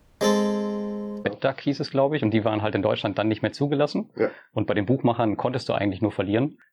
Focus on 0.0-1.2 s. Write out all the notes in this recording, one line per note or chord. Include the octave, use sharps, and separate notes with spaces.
G#3 C4 A4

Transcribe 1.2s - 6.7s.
Wettduck hieß es, glaube ich, und die waren halt in Deutschland dann nicht mehr zugelassen. Ja. Und bei den Buchmachern konntest du eigentlich nur verlieren.